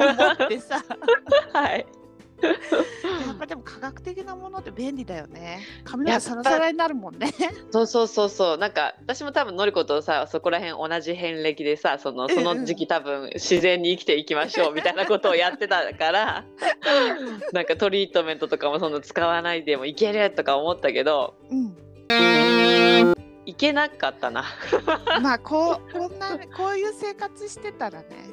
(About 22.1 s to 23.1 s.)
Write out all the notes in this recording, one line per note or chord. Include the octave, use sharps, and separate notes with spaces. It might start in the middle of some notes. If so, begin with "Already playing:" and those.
Already playing: A#3
F3
D#3
F3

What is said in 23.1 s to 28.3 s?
いけなかったな。まあこうこんなこういう生活してたらね、